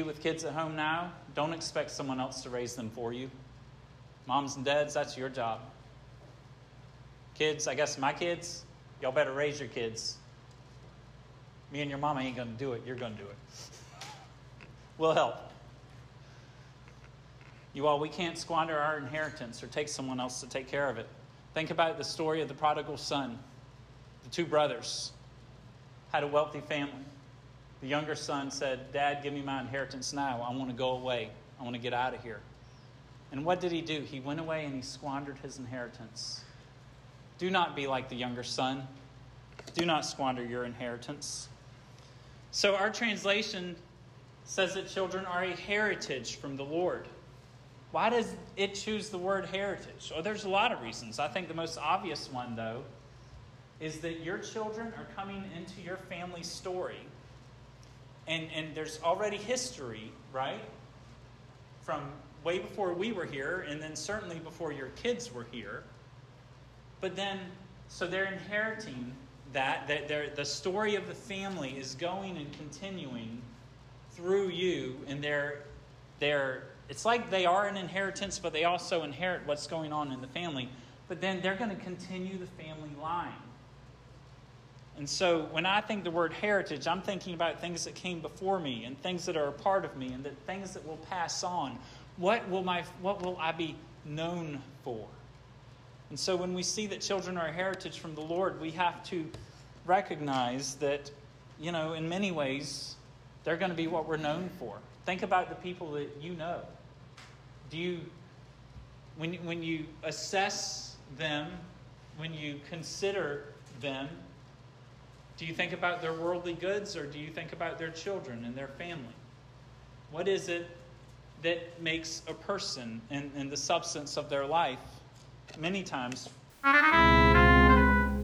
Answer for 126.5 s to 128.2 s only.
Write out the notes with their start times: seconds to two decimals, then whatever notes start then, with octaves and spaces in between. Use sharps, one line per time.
126.65 C#4
126.73 D4
126.83 D#4
126.92 C#2 B2 G#3 C4 E4
127.34 F4
127.69 C5
127.77 B4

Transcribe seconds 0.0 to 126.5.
with kids at home now, don't expect someone else to raise them for you. Moms and dads, that's your job. Kids, I guess my kids, y'all better raise your kids. Me and your mama ain't going to do it. You're going to do it. we'll help. You all, we can't squander our inheritance or take someone else to take care of it. Think about the story of the prodigal son. The two brothers had a wealthy family. The younger son said, Dad, give me my inheritance now. I want to go away. I want to get out of here. And what did he do? He went away and he squandered his inheritance. Do not be like the younger son. Do not squander your inheritance. So, our translation says that children are a heritage from the Lord. Why does it choose the word heritage? Well, there's a lot of reasons. I think the most obvious one, though, is that your children are coming into your family story. And, and there's already history, right? From way before we were here, and then certainly before your kids were here. But then, so they're inheriting that, that the story of the family is going and continuing through you, and they're, they're it's like they are an inheritance, but they also inherit what's going on in the family. But then they're going to continue the family line. And so when I think the word heritage, I'm thinking about things that came before me and things that are a part of me and that things that will pass on. What will, my, what will I be known for? And so when we see that children are a heritage from the Lord, we have to recognize that, you know, in many ways, they're going to be what we're known for. Think about the people that you know. Do you, when, when you assess them, when you consider them, do you think about their worldly goods or do you think about their children and their family? What is it that makes a person and, and the substance of their life? Many times,